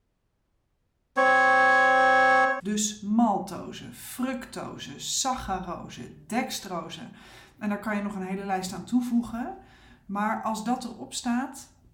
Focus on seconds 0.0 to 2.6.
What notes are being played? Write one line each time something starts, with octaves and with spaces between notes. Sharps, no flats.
C4 C#5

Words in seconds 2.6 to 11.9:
Dus maltose, fructose, saccharose, dextrose. En daar kan je nog een hele lijst aan toevoegen. Maar als dat erop staat,